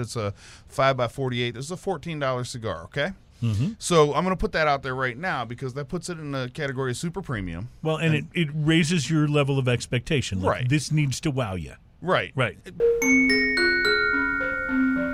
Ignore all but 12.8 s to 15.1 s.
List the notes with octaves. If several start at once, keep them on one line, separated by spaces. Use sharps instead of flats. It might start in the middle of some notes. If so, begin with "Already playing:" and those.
Already playing: A#4
C4 C#7
G#4 A#6
F4 F#6
G#4 F6
C#4
C5
C4
F3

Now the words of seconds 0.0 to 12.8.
It's a five by forty eight. This is a fourteen dollar cigar. Okay. Mm-hmm. So I'm going to put that out there right now because that puts it in the category of super premium. Well, and, it, it raises your level of expectation. Like, Right. This needs to wow you. Right. Right.